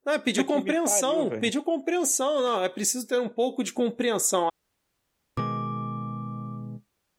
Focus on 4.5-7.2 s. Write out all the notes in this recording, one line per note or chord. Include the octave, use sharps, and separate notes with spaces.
B2 D#3 G#3 D6